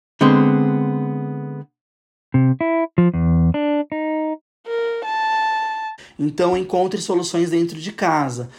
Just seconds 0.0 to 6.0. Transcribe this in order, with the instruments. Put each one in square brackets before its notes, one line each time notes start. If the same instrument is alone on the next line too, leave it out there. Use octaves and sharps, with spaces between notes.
[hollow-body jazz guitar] D3 G#3 B3 C4
[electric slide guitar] C3
E4
F3
E2
D4
D#4
[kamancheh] A#4
A5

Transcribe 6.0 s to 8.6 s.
Então, encontre soluções dentro de casa.